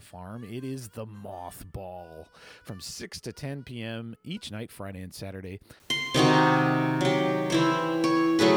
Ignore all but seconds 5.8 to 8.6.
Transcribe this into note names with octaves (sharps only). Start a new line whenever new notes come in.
C6
C3 D#3 D#4 F#4
F#3 G4
E3 E4 C5
C#5
F#3 A3 G#4 B4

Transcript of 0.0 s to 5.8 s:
Farm, it is the Moth Ball from 6 to 10 p.m. each night, Friday and Saturday.